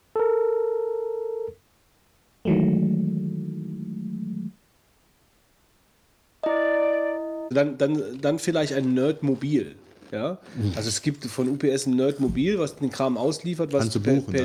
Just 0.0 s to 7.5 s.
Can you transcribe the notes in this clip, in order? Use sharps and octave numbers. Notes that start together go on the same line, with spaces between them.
A4 A#4
D#3 E3 F#3 G#3 A3
E4 D5 D#5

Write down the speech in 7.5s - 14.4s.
dann, dann, dann vielleicht ein Nerdmobil. Ja? Mhm. Also es gibt von UPS ein Nerdmobil, was den Kram ausliefert, was per, per.